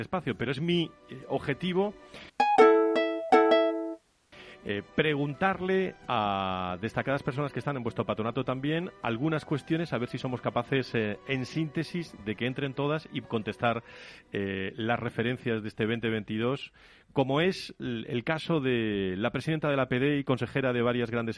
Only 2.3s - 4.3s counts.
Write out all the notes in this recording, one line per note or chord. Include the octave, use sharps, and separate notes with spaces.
G#5
E4 A4 F#5
E5
E4 A4 F#5
E5